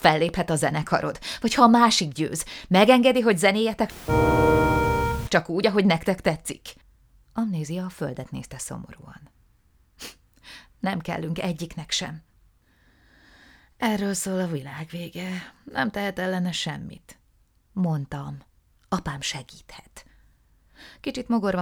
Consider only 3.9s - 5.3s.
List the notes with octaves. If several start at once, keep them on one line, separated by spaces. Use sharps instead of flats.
D1 C2 G2 A#2 D#3 A#4